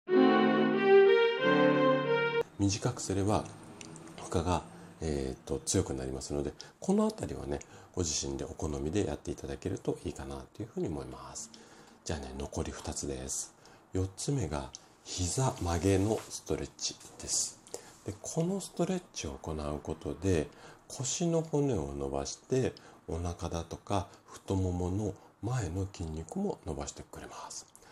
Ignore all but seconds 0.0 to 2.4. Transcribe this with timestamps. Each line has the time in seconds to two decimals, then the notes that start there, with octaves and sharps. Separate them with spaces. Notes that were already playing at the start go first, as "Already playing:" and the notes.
0.11 D#3 A3 C4 F#4
0.76 G4
1.09 A#4
1.41 D3 F#3 C4 C5
1.74 C5
2.07 A#4